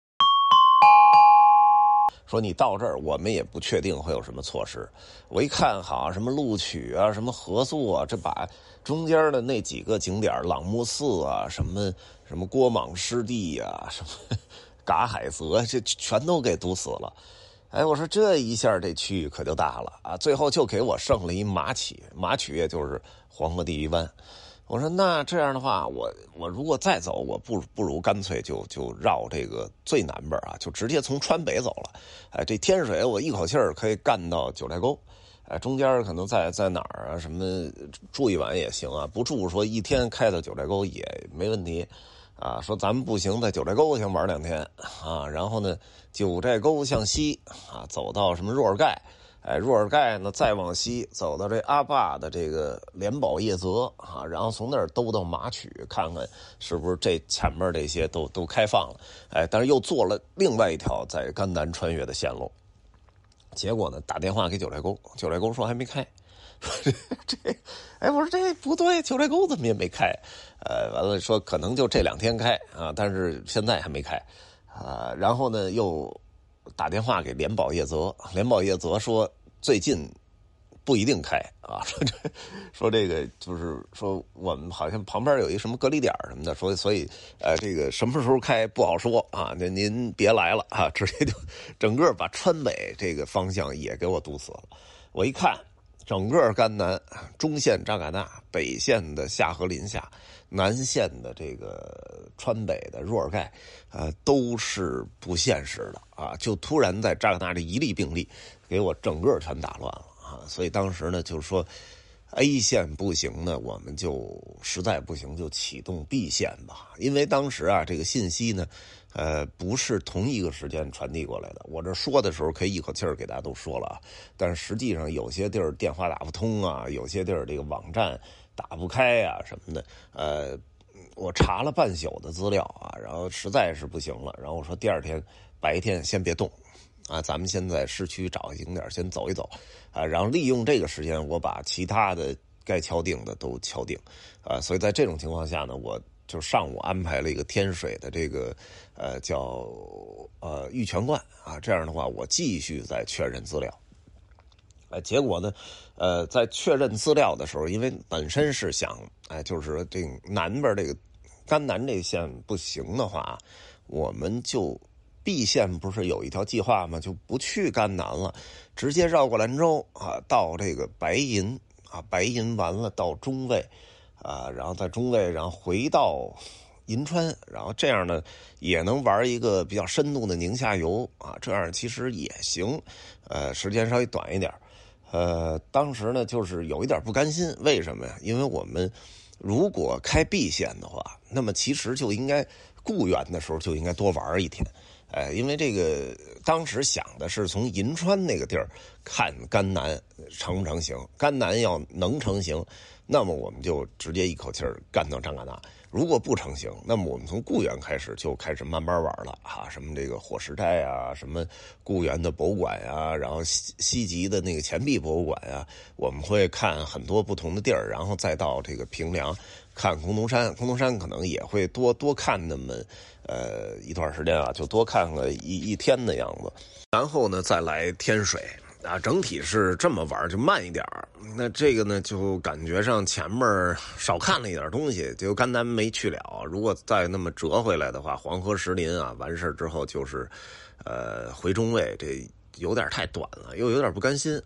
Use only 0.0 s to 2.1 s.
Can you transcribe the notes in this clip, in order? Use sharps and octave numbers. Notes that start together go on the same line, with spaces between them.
C#6
C6
G#5
G#5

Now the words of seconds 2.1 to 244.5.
说你到这儿，我们也不确定会有什么措施。我一看，好什么录取啊，什么合作啊，这把中间的那几个景点，朗木寺啊，什么什么郭莽湿地呀，什么嘎海泽，这全都给堵死了。哎，我说这一下这区域可就大了啊！最后就给我剩了一马曲，马曲也就是黄河第一湾。我说那这样的话，我我如果再走，我不不如干脆就就绕这个最南边啊，就直接从川北走了。哎，这天水我一口气儿可以干到九寨沟，哎，中间可能在在哪儿啊？什么住一晚也行啊，不住说一天开到九寨沟也没问题啊。说咱们不行，在九寨沟先玩两天啊，然后呢，九寨沟向西啊，走到什么若尔盖。哎，若尔盖呢，再往西走到这阿坝的这个莲宝叶泽啊，然后从那儿兜到马曲，看看是不是这前面这些都都开放了。哎，但是又做了另外一条在甘南穿越的线路。结果呢，打电话给九寨沟，九寨沟说还没开。这，哎，我说这不对，九寨沟怎么也没开？呃，完了说可能就这两天开啊，但是现在还没开啊。然后呢，又。打电话给联保叶泽，联保叶泽说最近不一定开啊， 说这说这个就是说我们好像旁边有一什么隔离点什么的，所以所以呃这个什么时候开不好说啊，那您别来了啊，直接就整个把川北这个方向也给我堵死了。我一看。整个甘南中线扎尕那，北线的夏河林下，南线的这个川北的若尔盖，呃，都是不现实的啊！就突然在扎尕那这一例病例，给我整个全打乱了啊！所以当时呢，就是说。A 线不行呢，我们就实在不行就启动 B 线吧。因为当时啊，这个信息呢，呃，不是同一个时间传递过来的。我这说的时候可以一口气儿给大家都说了啊，但是实际上有些地儿电话打不通啊，有些地儿这个网站打不开啊什么的。呃，我查了半宿的资料啊，然后实在是不行了，然后我说第二天白天先别动。啊，咱们先在市区找个景点先走一走，啊，然后利用这个时间，我把其他的该敲定的都敲定，啊，所以在这种情况下呢，我就上午安排了一个天水的这个呃叫呃玉泉观啊，这样的话我继续在确认资料，哎，结果呢，呃，在确认资料的时候，因为本身是想哎，就是这南边这个甘南这线不行的话，我们就。B 线不是有一条计划吗？就不去甘南了，直接绕过兰州啊，到这个白银啊，白银完了到中卫啊，然后在中卫，然后回到银川，然后这样呢也能玩一个比较深度的宁夏游啊，这样其实也行，呃，时间稍微短一点，呃，当时呢就是有一点不甘心，为什么呀？因为我们 如果开 B 线的话，那么其实就应该 雇员的时候就应该多玩一天。哎，因为这个当时想的是从银川那个地儿看甘南成不成型，甘南要能成型，那么我们就直接一口气干到张尕那。如果不成型，那么我们从固原开始就开始慢慢玩了哈，什么这个火石寨啊，什么固原的博物馆呀，然后西西极的那个钱币博物馆呀，我们会看很多不同的地儿，然后再到这个平凉看崆峒山，崆峒山可能也会多多看那么呃一段时间啊，就多看个一一天的样子，然后呢再来天水。啊，整体是这么玩，就慢一点那这个呢，就感觉上前面少看了一点东西，就甘南没去了。如果再那么折回来的话，黄河石林啊，完事之后就是，呃，回中卫，这有点太短了，又有点不甘心。